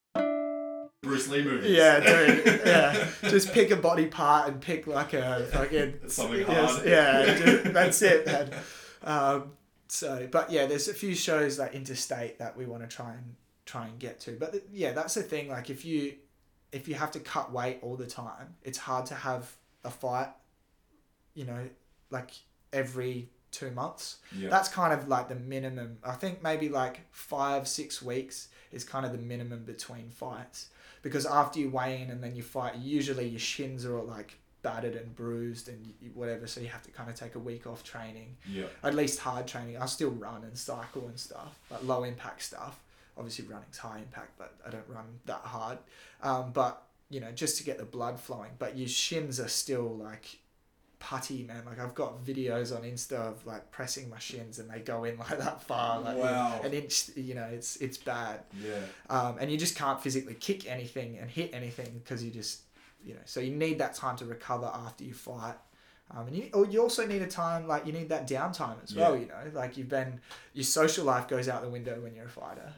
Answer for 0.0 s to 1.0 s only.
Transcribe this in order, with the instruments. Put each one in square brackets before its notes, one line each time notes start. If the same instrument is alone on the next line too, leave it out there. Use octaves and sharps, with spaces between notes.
[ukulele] C#4 D4 [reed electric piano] E5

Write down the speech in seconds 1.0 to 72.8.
Bruce Lee movies. Yeah, dude. Yeah, just pick a body part and pick like a fucking Something hard. Yeah, just- that's it, man. Um, so, but yeah, there's a few shows like interstate that we want to try and try and get to. But th- yeah, that's the thing. Like if you if you have to cut weight all the time, it's hard to have a fight. You know, like every two months. Yeah. That's kind of like the minimum. I think maybe like five, six weeks is kind of the minimum between fights. Because after you weigh in and then you fight, usually your shins are all like battered and bruised and whatever. So you have to kind of take a week off training, yeah. at least hard training. I still run and cycle and stuff, like low impact stuff. Obviously, running's high impact, but I don't run that hard. Um, but you know, just to get the blood flowing. But your shins are still like putty, man. Like I've got videos on Insta of like pressing my shins and they go in like that far, like Wow. an inch. You know, it's it's bad. Yeah. Um, and you just can't physically kick anything and hit anything because you just, you know, so you need that time to recover after you fight. Um, and you, or you also need a time like you need that downtime as well. Yeah. You know, like you've been your social life goes out the window when you're a fighter.